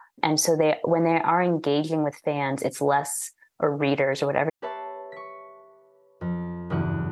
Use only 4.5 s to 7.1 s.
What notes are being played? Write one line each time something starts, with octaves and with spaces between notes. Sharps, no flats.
G4 B4 C#5 E5 A5 C7
C#6 B6
F2
F#1 E2 G2 F#4 F#6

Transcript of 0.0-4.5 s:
and so they when they are engaging with fans, it's less or readers or whatever